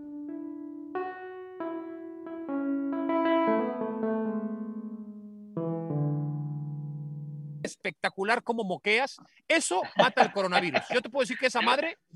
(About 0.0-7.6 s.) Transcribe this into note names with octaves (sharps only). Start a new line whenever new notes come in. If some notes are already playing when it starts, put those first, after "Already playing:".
Already playing: D4
E4
F#4
E4
E4
C#4
E4
E4
E4
A3
B3
A3
A3
G#3
E3
D3